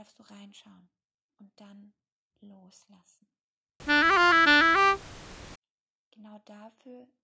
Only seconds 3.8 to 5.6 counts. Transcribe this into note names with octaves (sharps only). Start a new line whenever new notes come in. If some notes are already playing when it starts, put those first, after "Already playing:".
D4
E4
G4
F4
E4
D4
E4
G4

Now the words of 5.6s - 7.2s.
Genau dafür